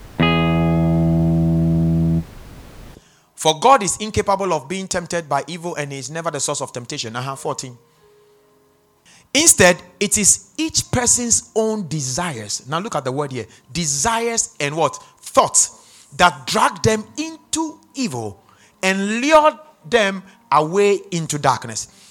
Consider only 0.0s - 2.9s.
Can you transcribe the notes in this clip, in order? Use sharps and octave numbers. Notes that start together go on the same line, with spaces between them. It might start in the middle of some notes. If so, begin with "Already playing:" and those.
E2 G#4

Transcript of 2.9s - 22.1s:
For God is incapable of being tempted by evil and he is never the source of temptation. Uh-huh, 14. Instead, it is each person's own desires. Now look at the word here. Desires and what? Thoughts that drag them into evil and lure them away into darkness.